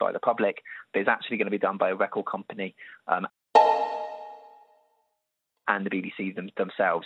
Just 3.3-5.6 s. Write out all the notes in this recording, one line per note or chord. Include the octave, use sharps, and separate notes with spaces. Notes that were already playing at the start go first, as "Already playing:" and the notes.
D#5 G#5 A5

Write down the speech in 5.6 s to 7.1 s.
and the BBC them, themselves.